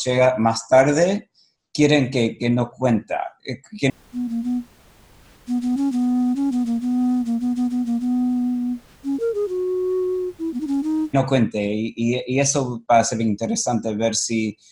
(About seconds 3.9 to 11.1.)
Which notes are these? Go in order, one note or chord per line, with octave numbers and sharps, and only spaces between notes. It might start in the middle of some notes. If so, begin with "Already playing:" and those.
B3
A#3
B3
B3
B3
C#4
B3
C#4
B3
A#3
B3
A#3
B3
B3
B3
A#3
B3
C#4
A#4
G#4
F#4
E4
B3
D#4
C#4
D#4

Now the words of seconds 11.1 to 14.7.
no cuente. Y, y, eso va a ser interesante ver si,